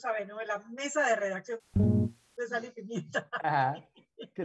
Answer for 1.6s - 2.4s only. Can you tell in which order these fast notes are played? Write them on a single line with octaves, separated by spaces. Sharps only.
G2 G#3 A#2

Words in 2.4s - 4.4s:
de Sal y Pimienta, Ajá. ¿Qué